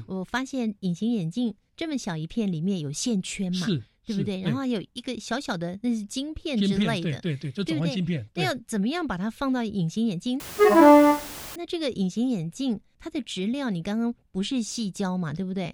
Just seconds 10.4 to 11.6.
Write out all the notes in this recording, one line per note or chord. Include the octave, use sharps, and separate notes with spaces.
G#4
F#4
G#3
E4
D4